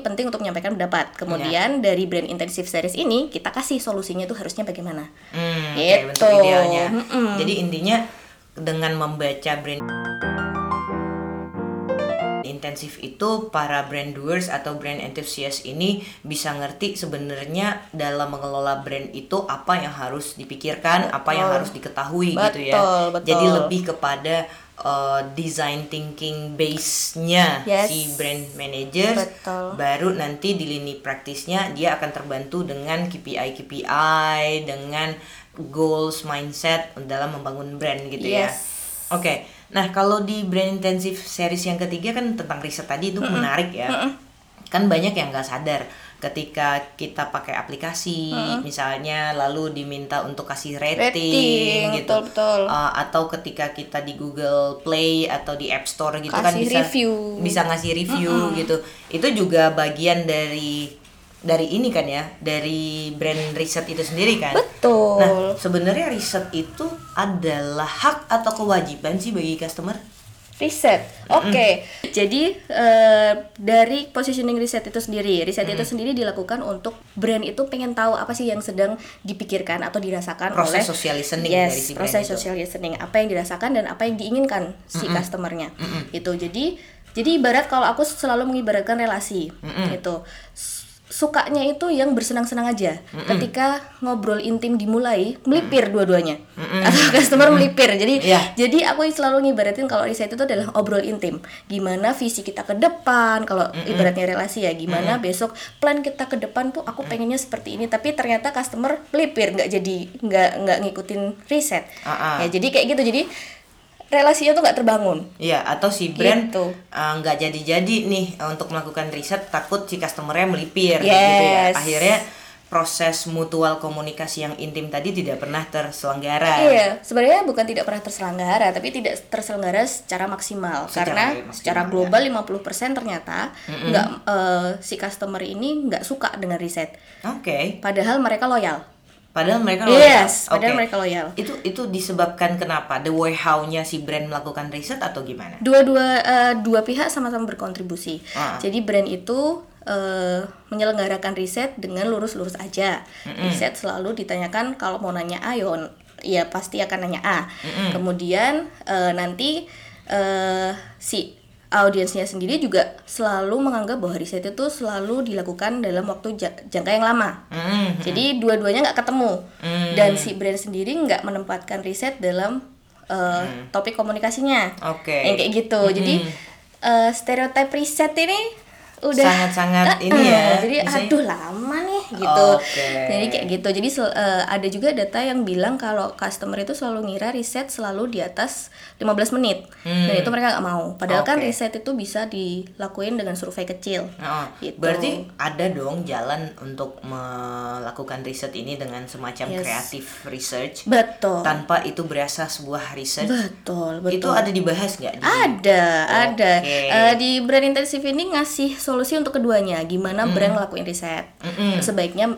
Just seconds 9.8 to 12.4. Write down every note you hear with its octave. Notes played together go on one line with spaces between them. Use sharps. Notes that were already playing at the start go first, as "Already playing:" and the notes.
Already playing: A#2 F3 A#3 F4
G6
G6
E2 E3 G3 G6
F6
D6
C6
E2 E3 G3
G2 F3 A#3
C5
D5
E5
F3 A#3 F5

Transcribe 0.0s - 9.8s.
penting untuk menyampaikan pendapat. Kemudian dari brand intensive series ini kita kasih solusinya itu harusnya bagaimana. Bentuk idealnya. Mm-mm. Jadi intinya dengan membaca brand